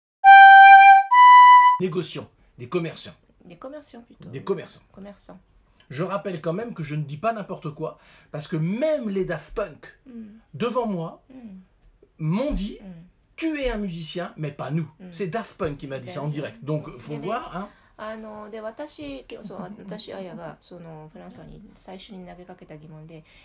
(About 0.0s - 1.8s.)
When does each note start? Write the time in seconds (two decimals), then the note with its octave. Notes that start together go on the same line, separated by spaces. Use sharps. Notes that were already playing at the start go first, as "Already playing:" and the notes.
0.24 G5
1.11 B5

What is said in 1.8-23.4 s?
négociants, des commerçants. Des commerçants plutôt. Des commerçants. Commerçants. Je rappelle quand même que je ne dis pas n'importe quoi, parce que même les Daft Punk, mm. devant moi, mm. m'ont dit mm. tu es un musicien, mais pas nous. C'est Daft Punk qui m'a dit ça en direct. Donc, faut voir. Hein. あので私そう私あやがそのフランスに最初に投げかけた疑問で